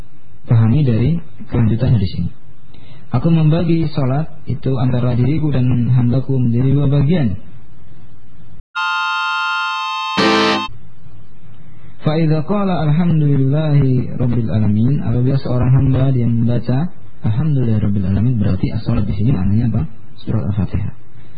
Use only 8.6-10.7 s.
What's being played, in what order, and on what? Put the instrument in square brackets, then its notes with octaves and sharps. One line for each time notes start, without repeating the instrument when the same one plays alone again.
[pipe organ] A5 C6 D#6 [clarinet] F6
[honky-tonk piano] G#2 C4 E4 [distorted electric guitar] D#4 G4 [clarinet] A4